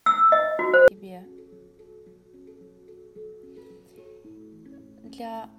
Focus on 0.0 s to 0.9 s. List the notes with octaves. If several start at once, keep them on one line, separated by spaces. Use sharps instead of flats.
E6
D#5
F#4
C5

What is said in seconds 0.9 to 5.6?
тебе. Для